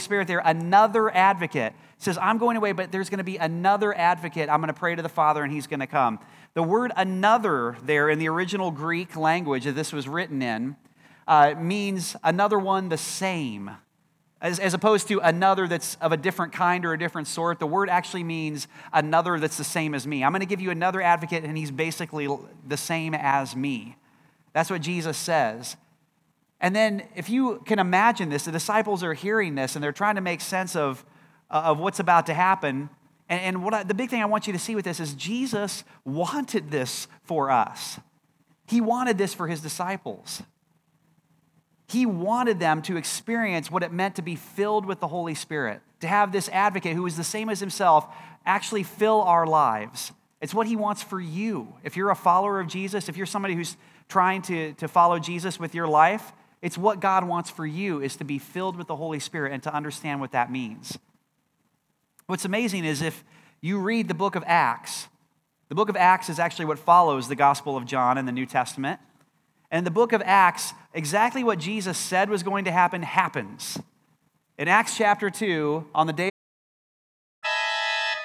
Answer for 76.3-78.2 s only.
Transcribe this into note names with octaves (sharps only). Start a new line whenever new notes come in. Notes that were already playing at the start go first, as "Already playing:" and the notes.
D#5 E5 G#5 A5 B5 E6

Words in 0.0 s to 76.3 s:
Spirit there another advocate. Says, I'm going away, but there's going to be another advocate. I'm going to pray to the Father, and he's going to come. The word another there in the original Greek language that this was written in uh, means another one the same. As, as opposed to another that's of a different kind or a different sort, the word actually means another that's the same as me. I'm going to give you another advocate, and he's basically the same as me. That's what Jesus says. And then, if you can imagine this, the disciples are hearing this and they're trying to make sense of, Uh, of what's about to happen. And, and what I, the big thing I want you to see with this is Jesus wanted this for us, He wanted this for His disciples. He wanted them to experience what it meant to be filled with the Holy Spirit, to have this advocate who is the same as himself actually fill our lives. It's what he wants for you. If you're a follower of Jesus, if you're somebody who's trying to, to follow Jesus with your life, it's what God wants for you is to be filled with the Holy Spirit and to understand what that means. What's amazing is if you read the book of Acts, the book of Acts is actually what follows the Gospel of John in the New Testament. And the book of Acts, exactly what Jesus said was going to happen happens. In Acts chapter 2, on the day